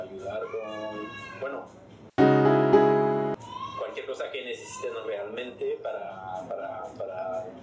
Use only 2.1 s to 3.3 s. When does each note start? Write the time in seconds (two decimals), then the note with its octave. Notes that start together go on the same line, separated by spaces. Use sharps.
2.18 C#3 G#3 D#4 F#4
2.45 E4 G#4
2.73 C#3 G#3 E4 G#4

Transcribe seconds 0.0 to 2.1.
ayudar con, bueno,